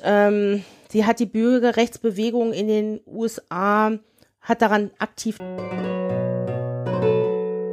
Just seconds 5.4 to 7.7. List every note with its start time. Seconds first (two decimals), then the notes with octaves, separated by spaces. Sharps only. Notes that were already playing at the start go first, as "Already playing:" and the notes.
Already playing: F#3
5.58 C5 D5
5.71 F#3
5.78 D5
5.83 B4 C#5
6.09 B2
6.47 B2
6.86 F#3 B4
6.93 C5
7.02 A4 B4
7.24 F#3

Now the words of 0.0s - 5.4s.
ähm, sie hat die Bürgerrechtsbewegung in den USA, hat daran aktiv